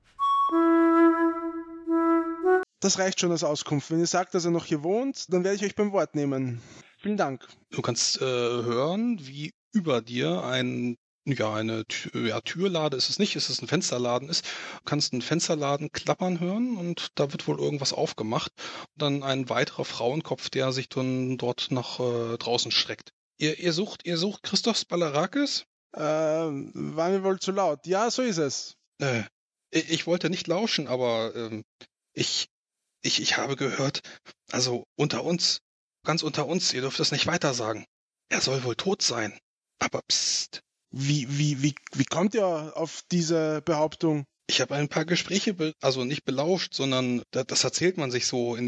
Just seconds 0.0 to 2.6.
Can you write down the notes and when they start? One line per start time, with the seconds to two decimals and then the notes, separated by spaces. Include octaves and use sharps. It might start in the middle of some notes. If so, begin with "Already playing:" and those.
0.20 C#6
0.51 E4
1.86 E4
2.43 F#4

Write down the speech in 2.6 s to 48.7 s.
das reicht schon als Auskunft. Wenn ihr sagt, dass er noch hier wohnt, dann werde ich euch beim Wort nehmen. Vielen Dank. Du kannst äh, hören, wie über dir ein ja, eine ja, Türlade ist es nicht, ist es ein Fensterladen ist. Du kannst einen Fensterladen klappern hören und da wird wohl irgendwas aufgemacht. Und dann ein weiterer Frauenkopf, der sich dann dort nach äh, draußen schreckt. Ihr, ihr sucht, ihr sucht Christoph Balarakis? Ähm, war mir wohl zu laut. Ja, so ist es. Äh, ich, ich wollte nicht lauschen, aber ähm, ich, ich, ich habe gehört, also unter uns, ganz unter uns, ihr dürft es nicht weiter sagen. Er soll wohl tot sein. Aber psst, wie, wie, wie, wie kommt ihr auf diese Behauptung? Ich habe ein paar Gespräche, also nicht belauscht, sondern das erzählt man sich so in